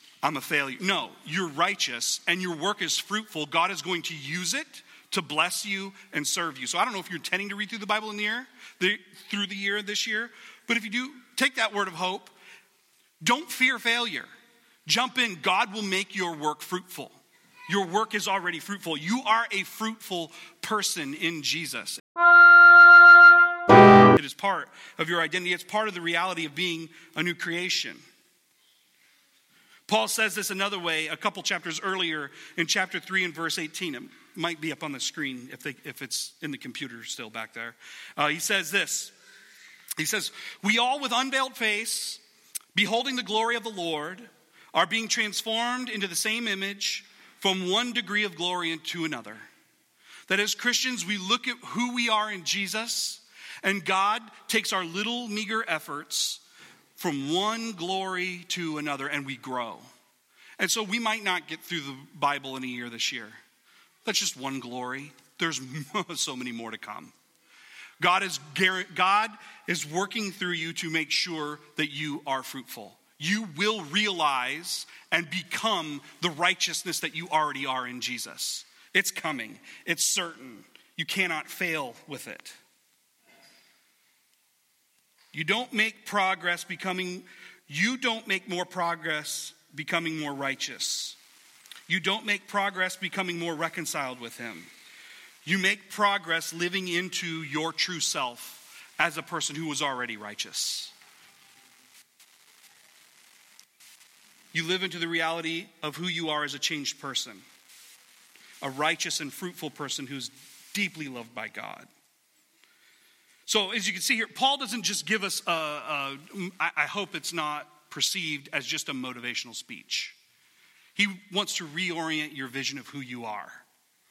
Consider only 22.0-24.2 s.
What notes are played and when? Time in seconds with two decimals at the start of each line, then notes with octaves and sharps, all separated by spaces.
22.18 F4
23.69 G2 B2 G#3 E4 G4